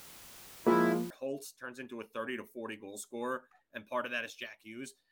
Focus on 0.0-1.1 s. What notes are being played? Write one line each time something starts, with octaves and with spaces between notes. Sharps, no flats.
F3 G#3 A#3 E4 F4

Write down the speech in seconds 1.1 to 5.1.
Holtz turns into a 30 to 40 goal scorer and part of that is Jack Hughes,